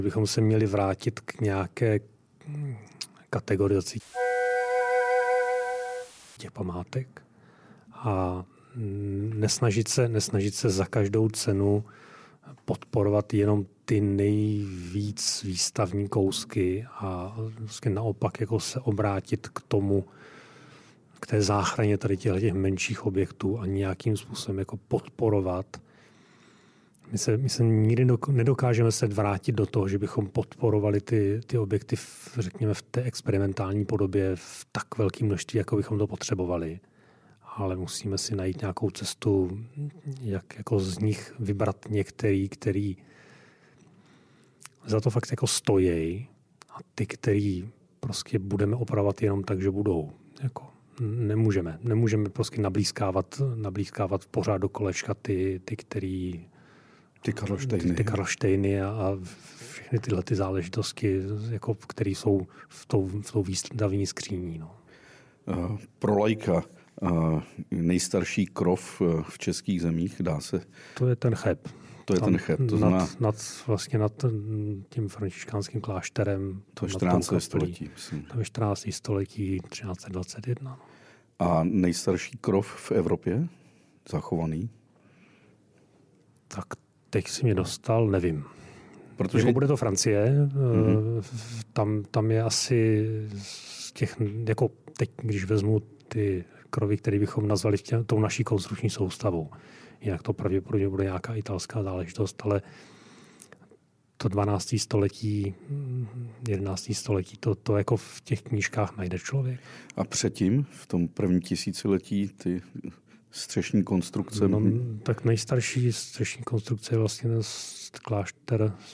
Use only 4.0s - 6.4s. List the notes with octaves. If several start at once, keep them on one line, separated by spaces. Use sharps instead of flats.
B4 F#5 G6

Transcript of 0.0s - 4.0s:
bychom se měli vrátit k nějaké kategorizaci